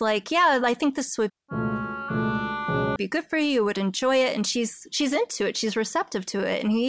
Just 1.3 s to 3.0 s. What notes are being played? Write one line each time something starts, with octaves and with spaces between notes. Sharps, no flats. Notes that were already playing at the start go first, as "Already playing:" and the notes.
C#2 B2 A3 C#4 F4
C#2 B2 A3 D4 F4
C#2 B2 F#3 C#4 G#4